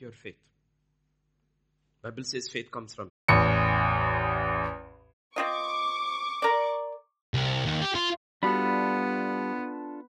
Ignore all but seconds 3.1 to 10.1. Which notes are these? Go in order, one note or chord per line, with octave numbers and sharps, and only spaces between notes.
A1 E2 C#7
C4 F4 D#5 C#6 D6
A#4 D5
C2
D#2
G4
F4
G3 B3 D4 F4 F#4 A4 B5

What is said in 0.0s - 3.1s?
your faith. Bible says faith comes from